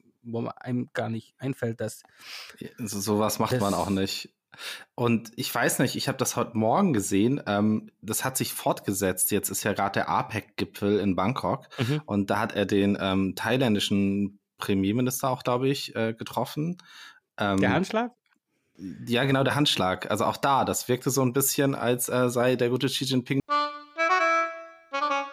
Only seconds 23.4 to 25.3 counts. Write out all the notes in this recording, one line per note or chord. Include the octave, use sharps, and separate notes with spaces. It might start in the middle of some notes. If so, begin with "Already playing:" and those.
D4
E4
F#4
E4
C#4
D4
C#4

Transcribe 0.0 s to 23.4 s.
wo einem gar nicht einfällt, dass. So, sowas macht man auch nicht. Und ich weiß nicht, ich habe das heute Morgen gesehen. Ähm, das hat sich fortgesetzt. Jetzt ist ja gerade der APEC-Gipfel in Bangkok mhm. und da hat er den ähm, thailändischen Premierminister auch, glaube ich, äh, getroffen. Ähm, der Handschlag? Ja, genau, der Handschlag. Also auch da, das wirkte so ein bisschen, als äh, sei der gute Xi Jinping